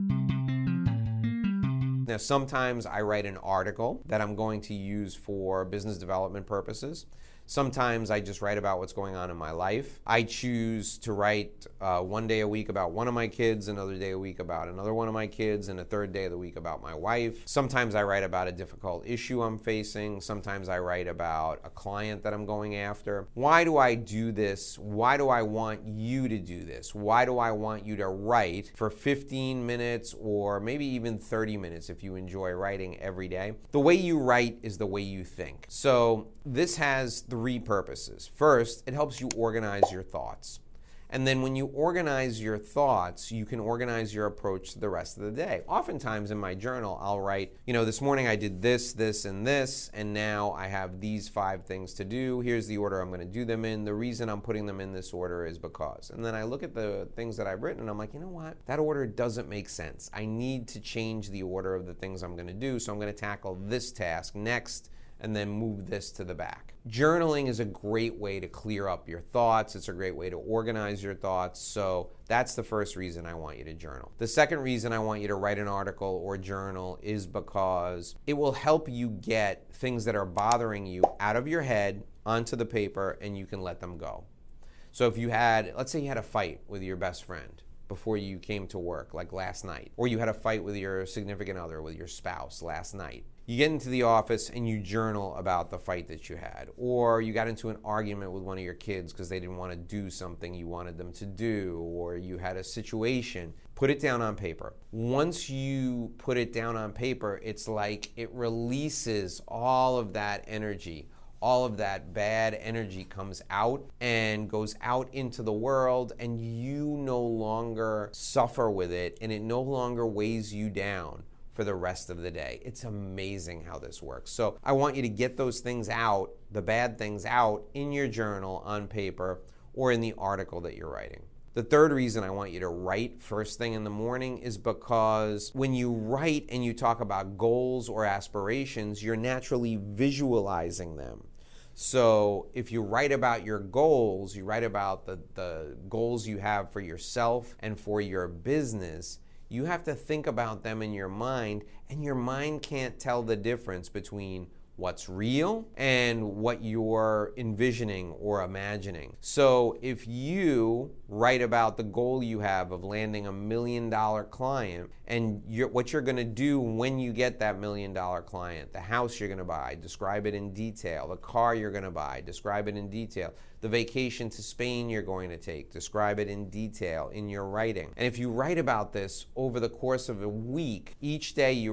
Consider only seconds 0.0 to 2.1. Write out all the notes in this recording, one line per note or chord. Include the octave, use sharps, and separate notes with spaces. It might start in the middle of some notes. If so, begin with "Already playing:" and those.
Already playing: G3
C3
C3
C4
F3
A2
A2
A#3
G3
C3
C3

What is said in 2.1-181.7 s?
Now sometimes I write an article that I'm going to use for business development purposes. Sometimes I just write about what's going on in my life. I choose to write uh, one day a week about one of my kids, another day a week about another one of my kids, and a third day of the week about my wife. Sometimes I write about a difficult issue I'm facing. Sometimes I write about a client that I'm going after. Why do I do this? Why do I want you to do this? Why do I want you to write for 15 minutes or maybe even 30 minutes if you enjoy writing every day? The way you write is the way you think. So this has the three purposes. First, it helps you organize your thoughts. And then when you organize your thoughts, you can organize your approach to the rest of the day. Oftentimes in my journal, I'll write, you know, this morning I did this, this, and this, and now I have these five things to do. Here's the order I'm going to do them in. The reason I'm putting them in this order is because. And then I look at the things that I've written and I'm like, you know what? That order doesn't make sense. I need to change the order of the things I'm going to do. So I'm going to tackle this task next and then move this to the back. Journaling is a great way to clear up your thoughts. It's a great way to organize your thoughts. So that's the first reason I want you to journal. The second reason I want you to write an article or journal is because it will help you get things that are bothering you out of your head onto the paper and you can let them go. So if you had, let's say you had a fight with your best friend before you came to work, like last night, or you had a fight with your significant other, with your spouse last night. You get into the office and you journal about the fight that you had, or you got into an argument with one of your kids because they didn't want to do something you wanted them to do, or you had a situation. Put it down on paper. Once you put it down on paper, it's like it releases all of that energy all of that bad energy comes out and goes out into the world, and you no longer suffer with it, and it no longer weighs you down for the rest of the day. It's amazing how this works. So, I want you to get those things out, the bad things out, in your journal on paper or in the article that you're writing. The third reason I want you to write first thing in the morning is because when you write and you talk about goals or aspirations, you're naturally visualizing them. So if you write about your goals, you write about the, the goals you have for yourself and for your business, you have to think about them in your mind, and your mind can't tell the difference between what's real and what you're envisioning or imagining. So if you write about the goal you have of landing a million dollar client and you're, what you're to do when you get that million dollar client, the house you're to buy, describe it in detail, the car you're to buy, describe it in detail, the vacation to Spain you're going to take, describe it in detail in your writing. And if you write about this over the course of a week, each day you